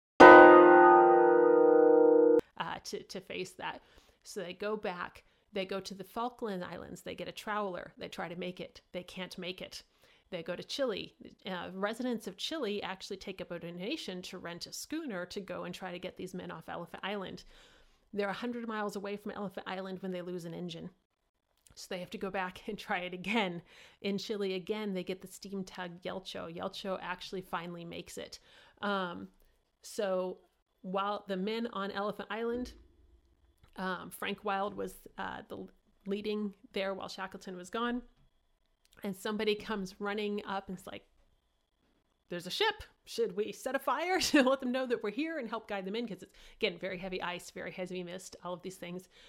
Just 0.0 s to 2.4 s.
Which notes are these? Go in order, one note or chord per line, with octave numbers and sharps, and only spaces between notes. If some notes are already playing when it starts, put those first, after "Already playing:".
D#3 F3 B4 A#5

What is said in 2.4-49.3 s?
uh, to to face that. So they go back. They go to the Falkland Islands. They get a trawler. They try to make it. They can't make it. They go to Chile. Uh, residents of Chile actually take up a donation to rent a schooner to go and try to get these men off Elephant Island. They're 100 miles away from Elephant Island when they lose an engine. So they have to go back and try it again. In Chile, again, they get the steam tug Yelcho. Yelcho actually finally makes it. Um, so while the men on Elephant Island, um, Frank Wild was uh, the leading there while Shackleton was gone. And somebody comes running up and it's like, there's a ship. Should we set a fire to let them know that we're here and help guide them in? Because it's, again, very heavy ice, very heavy mist, all of these things.